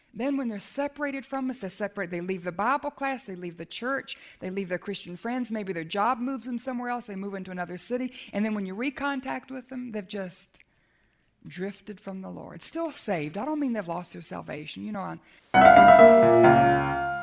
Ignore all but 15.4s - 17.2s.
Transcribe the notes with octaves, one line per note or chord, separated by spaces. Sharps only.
C2 F#5
E5
F5
G3 F5
E5
A#3 E5
A#2
C#2 F5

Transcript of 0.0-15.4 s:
then, when they're separated from us, they separate. They leave the Bible class, they leave the church, they leave their Christian friends. Maybe their job moves them somewhere else, they move into another city. And then, when you recontact with them, they've just drifted from the Lord. Still saved. I don't mean they've lost their salvation. You know, I,